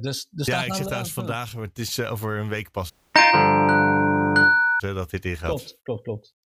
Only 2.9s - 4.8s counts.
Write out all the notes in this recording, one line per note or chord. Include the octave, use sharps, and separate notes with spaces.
D#4 F4 A#5 G6 D7
G2 D3 F3
F#6
F#6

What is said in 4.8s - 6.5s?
hè, dat dit ingaat. Klopt, klopt, klopt.